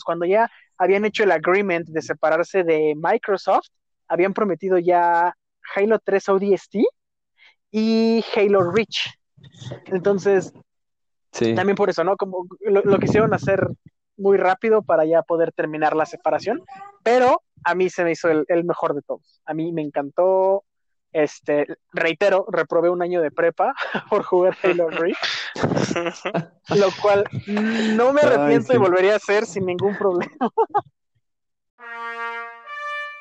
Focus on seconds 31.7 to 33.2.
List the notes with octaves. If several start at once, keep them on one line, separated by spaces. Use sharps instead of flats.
A#3
D5